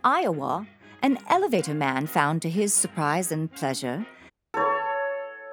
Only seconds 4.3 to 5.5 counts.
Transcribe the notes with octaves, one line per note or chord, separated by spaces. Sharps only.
A4 C#5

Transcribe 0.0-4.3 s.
Iowa, an elevator man found to his surprise and pleasure